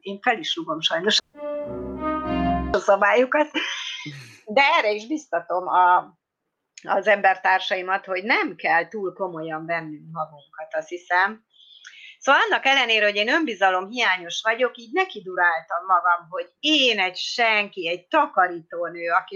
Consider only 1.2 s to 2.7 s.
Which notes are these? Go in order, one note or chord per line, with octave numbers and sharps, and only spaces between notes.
D4
C2 B2
D#4
C2 C3 F3 F4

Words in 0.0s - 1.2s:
én fel is rúgom sajnos